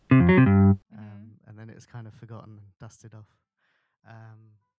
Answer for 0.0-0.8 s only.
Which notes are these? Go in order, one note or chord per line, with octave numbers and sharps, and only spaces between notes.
C3
F2
F#3
C3
G2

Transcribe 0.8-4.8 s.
Mhm. um, and then it was kind of forgotten and dusted off. Um,